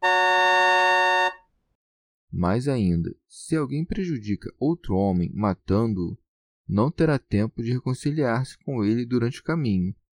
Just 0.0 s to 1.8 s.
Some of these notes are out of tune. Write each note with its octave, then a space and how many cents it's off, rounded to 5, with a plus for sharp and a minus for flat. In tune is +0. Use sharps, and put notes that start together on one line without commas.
F#4 -25 C#5 +20 A#5 -35